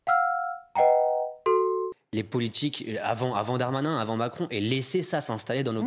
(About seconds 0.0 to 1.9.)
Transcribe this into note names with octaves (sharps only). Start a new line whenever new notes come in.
F5 F#5 E6 F6
B4 D#5 F#5 G5 A#5
F#4 A4 C6